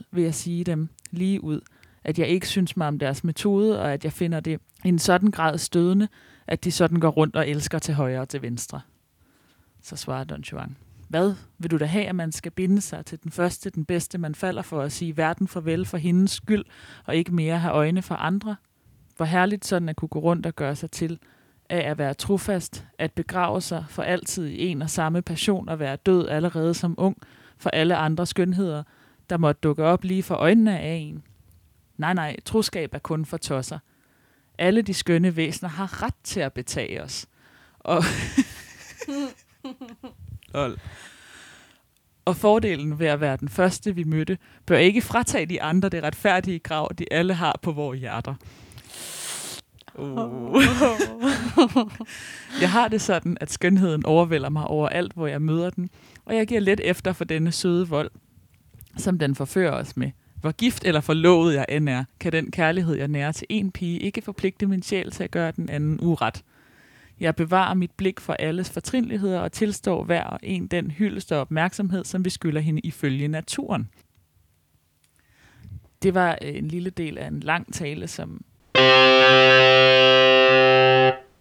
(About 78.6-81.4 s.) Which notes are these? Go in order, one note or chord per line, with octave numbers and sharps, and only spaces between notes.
G4 C5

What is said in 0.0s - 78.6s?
vil jeg sige dem lige ud, at jeg ikke synes mig om deres metode, og at jeg finder det i en sådan grad stødende, at de sådan går rundt og elsker til højre og til venstre. Så svarer Don Juan. Hvad vil du da have, at man skal binde sig til den første, den bedste, man falder for at sige verden farvel for hendes skyld, og ikke mere have øjne for andre? Hvor herligt sådan at kunne gå rundt og gøre sig til af at være trofast, at begrave sig for altid i en og samme passion og være død allerede som ung for alle andre skønheder, der måtte dukke op lige for øjnene af en. Nej, nej, troskab er kun for tosser. Alle de skønne væsener har ret til at betage os. Og, Lol. og fordelen ved at være den første, vi mødte, bør ikke fratage de andre det retfærdige grav, de alle har på vores hjerter. Uh. Jeg har det sådan, at skønheden overvælder mig over alt, hvor jeg møder den, og jeg giver let efter for denne søde vold, som den forfører os med. Hvor gift eller forlovet jeg end er, kan den kærlighed, jeg nærer til en pige, ikke forpligte min sjæl til at gøre den anden uret. Jeg bevarer mit blik for alles fortrinligheder og tilstår hver og en den hyldest og opmærksomhed, som vi skylder hende ifølge naturen. Det var øh, en lille del af en lang tale, som,